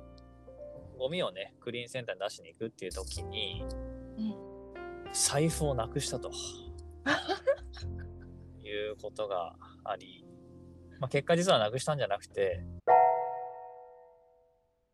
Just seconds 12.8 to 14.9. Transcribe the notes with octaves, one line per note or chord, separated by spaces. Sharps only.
B4 E5 F#5 A5 A#5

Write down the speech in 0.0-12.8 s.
ゴミをね、クリーンセンターに出しに行くっていう時に、うん。財布をなくしたということがあり、まあ、結果実はなくしたんじゃなくて、